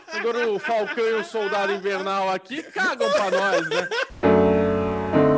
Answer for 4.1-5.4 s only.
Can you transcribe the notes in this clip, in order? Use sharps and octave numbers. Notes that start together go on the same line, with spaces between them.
F#2 F#3 A3 D4
D3 A3 C4 D#4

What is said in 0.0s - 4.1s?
Agora o Falcão e o Soldado Invernal aqui cagam pra nós, né?